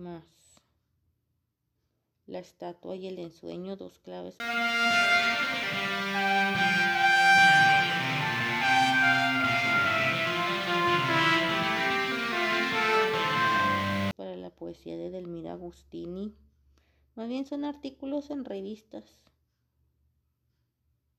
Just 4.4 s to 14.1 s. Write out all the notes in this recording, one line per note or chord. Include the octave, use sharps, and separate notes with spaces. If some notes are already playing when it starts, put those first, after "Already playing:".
Already playing: A#3
F5
A3
G3
A3
A#3
D4
C4
A#3
G3
G3 F5
G5
F3 G5
G5
E3
D3
A#2
D3
F3
E3
C3
D3
A#2 A5
A#2
C3 G5
F5
A#2 F5
C3
A2
G2
A2 E5
C3
E3
F3 F4
G3
F3 F4
D3
C3
D3 E4
E3
F3
A3 G4
A3
C4
C4
A#3
A3 F4
C4
A#3 A4
A3
G3
E3 C5
D3
A#2
A2
G2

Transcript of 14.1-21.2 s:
para la poesía de Delmira Agustini. Más bien son artículos en revistas.